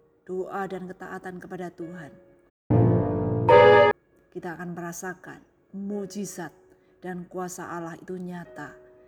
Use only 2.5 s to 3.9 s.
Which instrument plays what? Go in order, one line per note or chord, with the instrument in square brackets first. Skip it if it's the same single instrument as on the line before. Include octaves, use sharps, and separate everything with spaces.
[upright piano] G1 [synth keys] A#2 F3
[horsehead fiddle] G#4 D5 [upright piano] B4 C5 [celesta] A#5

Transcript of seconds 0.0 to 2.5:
doa, dan ketaatan kepada Tuhan,